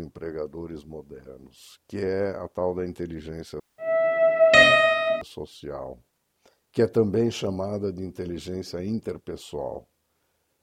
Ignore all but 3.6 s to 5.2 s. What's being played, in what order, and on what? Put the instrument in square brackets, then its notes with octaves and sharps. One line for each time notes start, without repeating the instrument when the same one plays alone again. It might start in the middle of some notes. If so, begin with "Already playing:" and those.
[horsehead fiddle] E5
[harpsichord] D#5